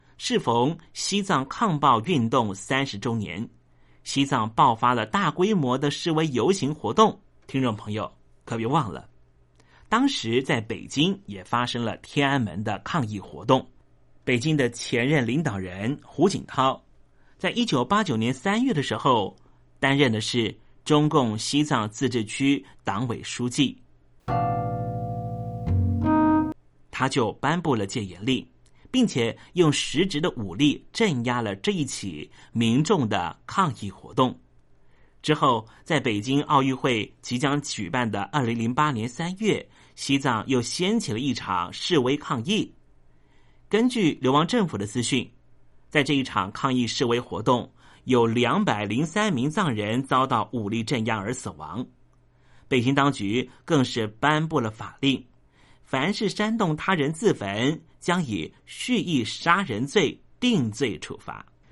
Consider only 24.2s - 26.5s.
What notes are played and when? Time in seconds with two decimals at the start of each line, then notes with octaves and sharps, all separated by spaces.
24.28 A1 B2 D4 F5
25.67 F#2 A#3
26.01 F#1 C#3 C4 D#4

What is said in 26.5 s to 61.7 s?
他就颁布了戒严令，并且用实质的武力镇压了这一起民众的抗议活动。之后，在北京奥运会即将举办的二零零八年三月，西藏又掀起了一场示威抗议。根据流亡政府的资讯。在这一场抗议示威活动，有两百零三名藏人遭到武力镇压而死亡。北京当局更是颁布了法令，凡是煽动他人自焚，将以蓄意杀人罪定罪处罚。